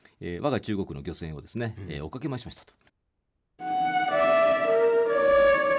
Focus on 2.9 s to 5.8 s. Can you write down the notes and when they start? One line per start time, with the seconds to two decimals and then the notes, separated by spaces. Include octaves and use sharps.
3.63 F#5
4.11 D5 E5
4.67 A#4
5.09 C#5 D5